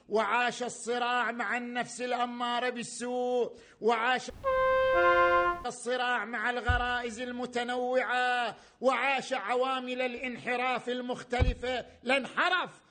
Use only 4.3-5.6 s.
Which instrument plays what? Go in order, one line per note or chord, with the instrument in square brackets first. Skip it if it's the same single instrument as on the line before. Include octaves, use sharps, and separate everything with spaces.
[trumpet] C5
[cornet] F4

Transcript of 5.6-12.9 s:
الصراع مع الغرائز المتنوعة وعاش عوامل الانحراف المختلفة لانحرف